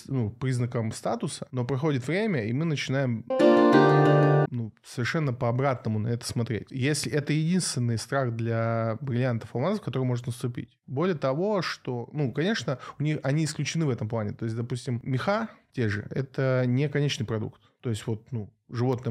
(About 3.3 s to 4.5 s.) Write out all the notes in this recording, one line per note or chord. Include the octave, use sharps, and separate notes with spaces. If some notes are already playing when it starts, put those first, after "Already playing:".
Already playing: C4
A#3 D4 F4
A#3
D3 D#4 G4
D3
D3
D3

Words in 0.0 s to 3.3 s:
ну, признаком статуса, но проходит время, и мы начинаем